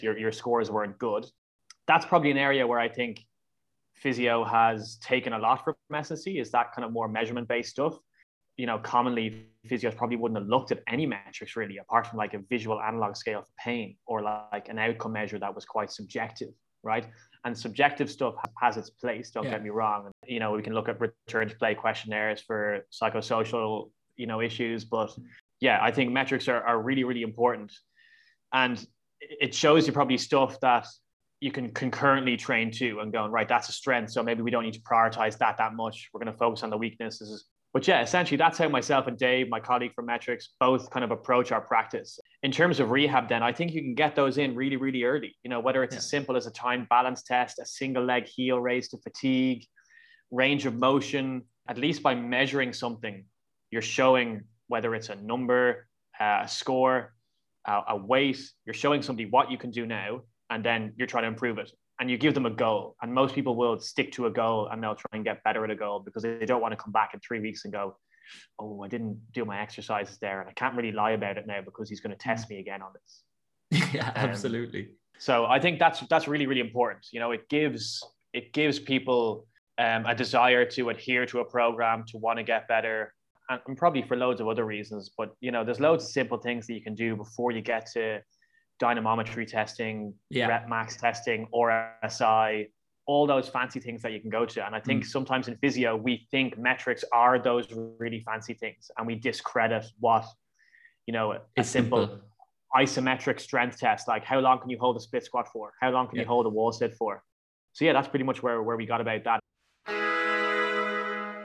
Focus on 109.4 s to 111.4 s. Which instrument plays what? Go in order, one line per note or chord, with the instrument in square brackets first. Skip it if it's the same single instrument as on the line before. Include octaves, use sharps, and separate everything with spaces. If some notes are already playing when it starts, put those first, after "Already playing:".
[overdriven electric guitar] G#3 [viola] E4 B4 [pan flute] G#4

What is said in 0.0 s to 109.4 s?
Your your scores weren't good. That's probably an area where I think physio has taken a lot from S&C is that kind of more measurement based stuff. You know, commonly physios probably wouldn't have looked at any metrics really, apart from like a visual analog scale for pain or like an outcome measure that was quite subjective, right? And subjective stuff has its place. Don't yeah. get me wrong. You know, we can look at return to play questionnaires for psychosocial, you know, issues, but yeah, I think metrics are, are really, really important and it shows you probably stuff that you can concurrently train to and going right that's a strength. So maybe we don't need to prioritize that that much. We're going to focus on the weaknesses. But yeah essentially that's how myself and dave my colleague from Metrix both kind of approach our practice. In terms of rehab then i think you can get those in really really early. You know whether it's yeah. as simple as a time balance test a single leg heel raise to fatigue range of motion at least by measuring something you're showing whether it's a number uh, a score uh, a weight, you're showing somebody what you can do now, and then you're trying to improve it. And you give them a goal. And most people will stick to a goal and they'll try and get better at a goal because they don't want to come back in three weeks and go, Oh, I didn't do my exercises there. And I can't really lie about it now because he's going to test me again on this. yeah, um, absolutely. So I think that's that's really, really important. You know, it gives it gives people um, a desire to adhere to a program, to want to get better, and probably for loads of other reasons. But you know, there's loads of simple things that you can do before you get to dynamometry testing, yeah. rep max testing, RSI, all those fancy things that you can go to. And I think mm. sometimes in physio, we think metrics are those really fancy things, and we discredit what you know a simple, simple, isometric strength test, like how long can you hold a split squat for? How long can yeah. you hold a wall sit for? So yeah, that's pretty much where, where we got about that.